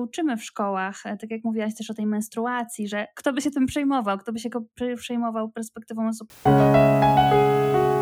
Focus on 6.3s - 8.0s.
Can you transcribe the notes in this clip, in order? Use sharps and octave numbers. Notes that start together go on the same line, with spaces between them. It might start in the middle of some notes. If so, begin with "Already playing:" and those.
C#3 G#3 C#4 F#5
D#5
E5
G#5
F#5
G#4
F#4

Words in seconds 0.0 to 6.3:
uczymy w szkołach. E, tak jak mówiłaś też o tej menstruacji, że kto by się tym przejmował, kto by się przejmował perspektywą osób